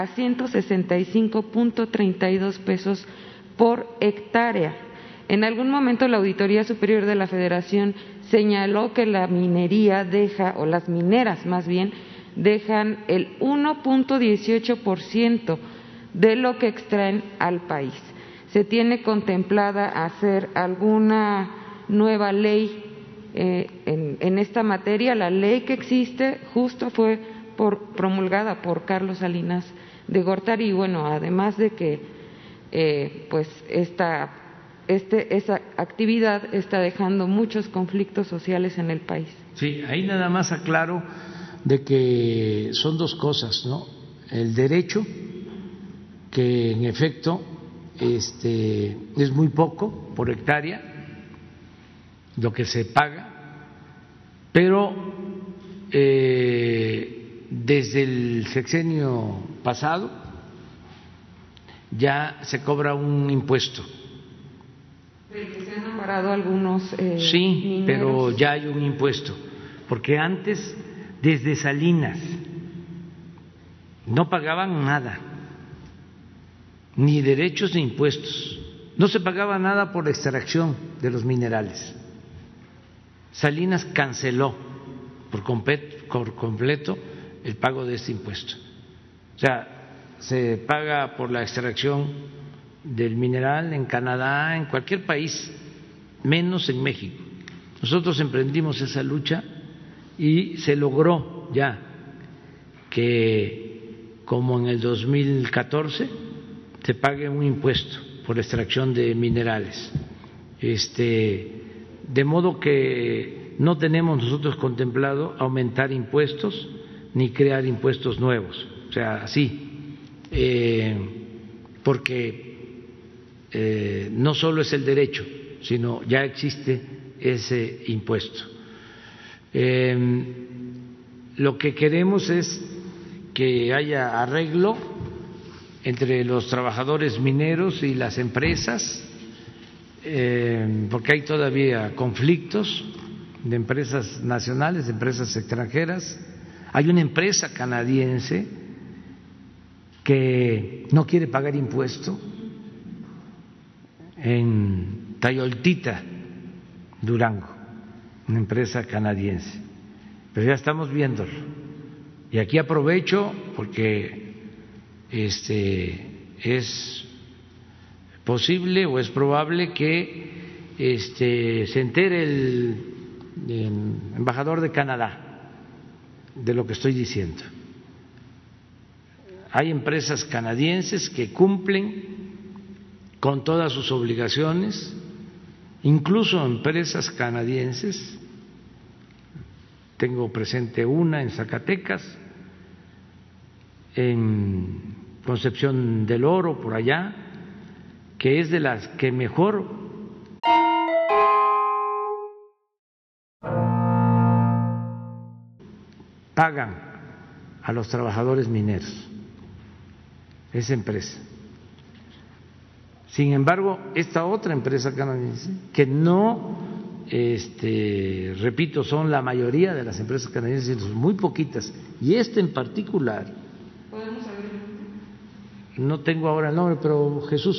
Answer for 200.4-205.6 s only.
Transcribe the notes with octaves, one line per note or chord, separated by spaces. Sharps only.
E4 F5 A#5
E5
G#4 G5 G#5 C6
A#2 F3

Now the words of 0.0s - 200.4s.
165.32 pesos por hectárea en algún momento la Auditoría Superior de la Federación señaló que la minería deja, o las mineras más bien, dejan el 1.18% de lo que extraen al país. ¿Se tiene contemplada hacer alguna nueva ley eh, en, esta materia? La ley que existe justo fue promulgada por Carlos Salinas de Gortari y bueno, además de que eh, pues esta este, esa actividad está dejando muchos conflictos sociales en el país. Sí, ahí nada más aclaro de que son dos cosas, ¿no? El derecho, que en efecto este, es muy poco por hectárea lo que se paga, pero eh, desde el sexenio pasado ya se cobra un impuesto se han amparado algunos. Eh, sí, pero ya hay un impuesto, porque antes, desde Salinas, no pagaban nada, ni derechos ni impuestos, no se pagaba nada por la extracción de los minerales. Salinas canceló por completo, el pago de este impuesto. O sea, se paga por la extracción del mineral en Canadá, en cualquier país, menos en México. Nosotros emprendimos esa lucha y se logró ya que, como en el 2014, se pague un impuesto por extracción de minerales. Este, de modo que no tenemos nosotros contemplado aumentar impuestos ni crear impuestos nuevos. O sea, sí, eh, porque eh, no solo es el derecho, sino ya existe ese impuesto. Em, lo que queremos es que haya arreglo entre los trabajadores mineros y las empresas, eh, porque hay todavía conflictos de empresas nacionales, de empresas extranjeras. Hay una empresa canadiense que no quiere pagar impuesto en Tayoltita, Durango, una empresa canadiense. Pero ya estamos viéndolo. Y aquí aprovecho porque este, es posible o es probable que este, se entere el, embajador de Canadá de lo que estoy diciendo. Hay empresas canadienses que cumplen con todas sus obligaciones, incluso empresas canadienses, tengo presente una en Zacatecas, en Concepción del Oro, por allá, que es de las que mejor